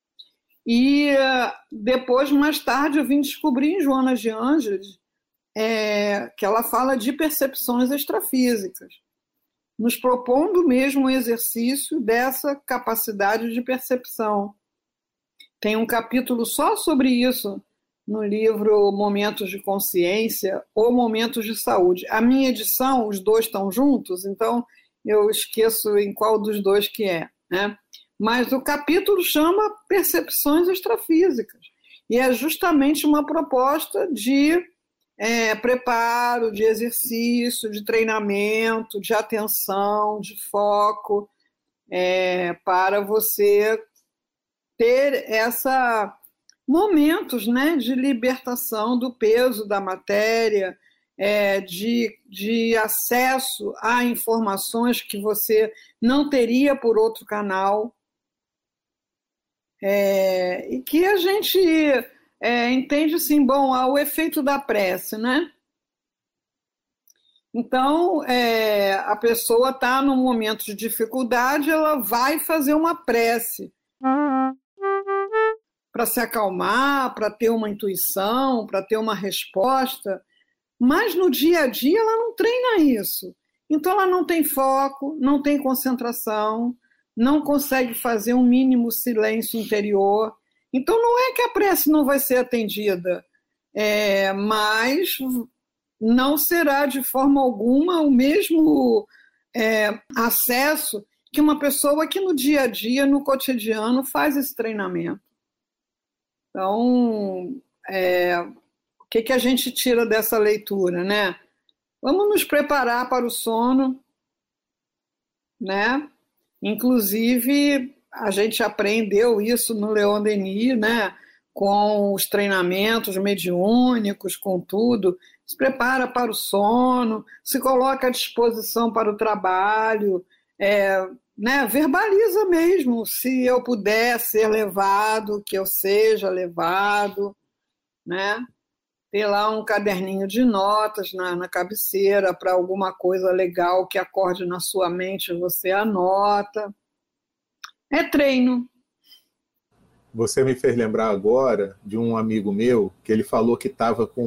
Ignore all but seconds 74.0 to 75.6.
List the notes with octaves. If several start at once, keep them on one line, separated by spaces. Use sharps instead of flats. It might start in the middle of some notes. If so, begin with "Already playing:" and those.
C4
D4
C4
G4
G4
A4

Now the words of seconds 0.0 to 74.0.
E depois, mais tarde, eu vim descobrir em Joana de Ângeles é, que ela fala de percepções extrafísicas, nos propondo mesmo o exercício dessa capacidade de percepção. Tem um capítulo só sobre isso no livro Momentos de Consciência ou Momentos de Saúde. A minha edição, os dois estão juntos, então eu esqueço em qual dos dois que é. Né? Mas o capítulo chama Percepções Extrafísicas. E é justamente uma proposta de é, preparo, de exercício, de treinamento, de atenção, de foco, é, para você ter essa momentos né, de libertação do peso da matéria, é, de, de acesso a informações que você não teria por outro canal. É, e que a gente é, entende assim, bom, o efeito da prece, né? Então, é, a pessoa está num momento de dificuldade, ela vai fazer uma prece